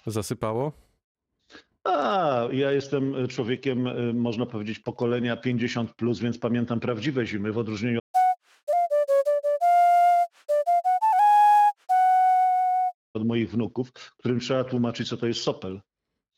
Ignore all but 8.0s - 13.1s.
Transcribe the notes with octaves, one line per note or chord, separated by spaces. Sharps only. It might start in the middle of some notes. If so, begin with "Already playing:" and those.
F#5
D5
F5
D5
C#5
D5
D5
F5
D5
F5
F#5
A5
F#5
G#5
F#5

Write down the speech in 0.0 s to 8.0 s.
Zasypało? A, ja jestem człowiekiem, można powiedzieć, pokolenia 50, plus, więc pamiętam prawdziwe zimy, w odróżnieniu